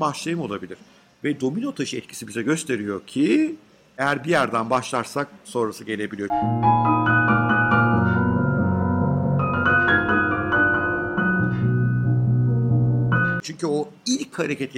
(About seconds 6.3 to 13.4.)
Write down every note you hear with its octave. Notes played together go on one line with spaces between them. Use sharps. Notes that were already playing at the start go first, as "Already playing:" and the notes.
Already playing: D#4 F5 G#5
A#2
A#2 G#5 B5
D#4 B5 D#6
A#2 D#6 F#6
A#2 D6 F6
A#2 D#6 F#6
A#2 D6 F6
F#2
B3
F#1
F#2
B3
F#1
F#1
B3 D#6
F6
F4 D#6 F#6
G#2 F6 G#6
G#2 D#6 F#6
F4 D6 F6
D4 D#6 F#6
F4 D#6 F#6
F4
F#3 D#6 F#6
B1
B2
B2
B1
B2
A#3
B1
D4
F3 D#6 F#6